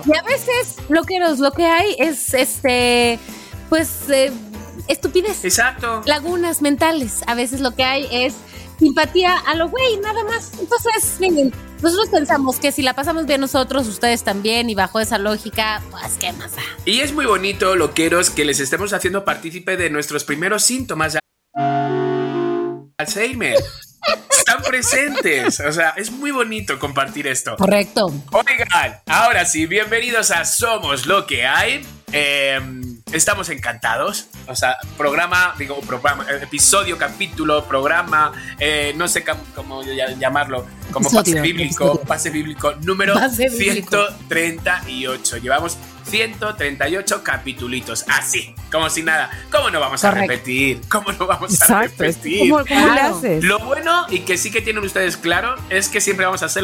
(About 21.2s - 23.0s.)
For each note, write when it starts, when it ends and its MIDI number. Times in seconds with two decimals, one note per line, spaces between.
21.56 22.83 49
21.56 22.83 59
21.56 22.83 62
21.56 21.84 77
21.89 22.27 66
22.32 22.74 65